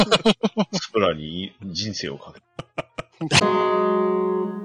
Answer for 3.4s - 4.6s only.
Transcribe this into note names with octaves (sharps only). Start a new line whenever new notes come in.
F#3 G#3